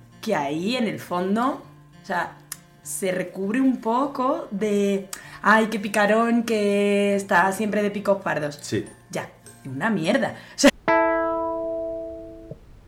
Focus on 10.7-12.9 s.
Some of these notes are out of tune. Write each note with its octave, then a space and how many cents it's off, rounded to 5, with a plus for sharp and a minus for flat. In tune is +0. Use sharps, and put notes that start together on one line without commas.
E4 +0 A4 +5